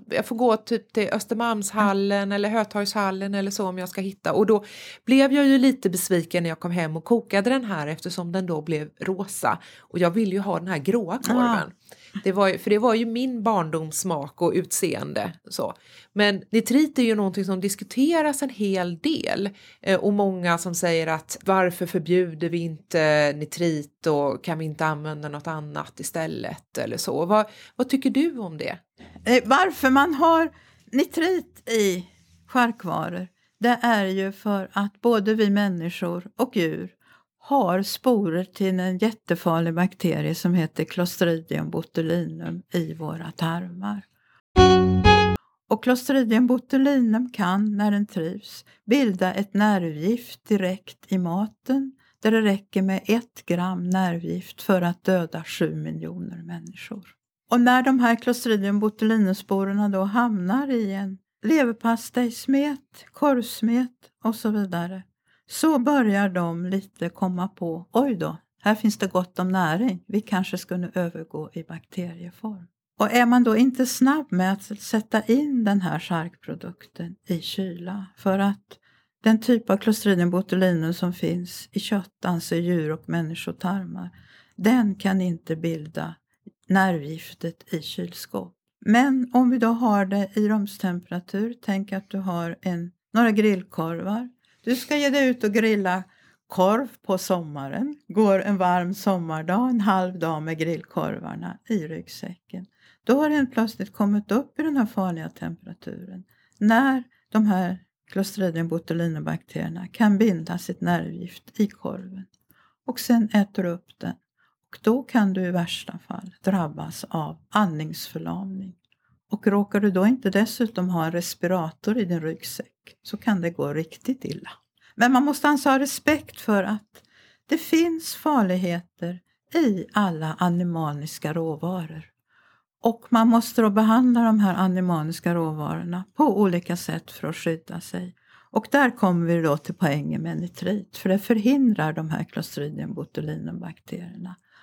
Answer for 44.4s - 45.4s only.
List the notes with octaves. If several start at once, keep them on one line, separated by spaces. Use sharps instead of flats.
F#2 F#4
F#2 G#4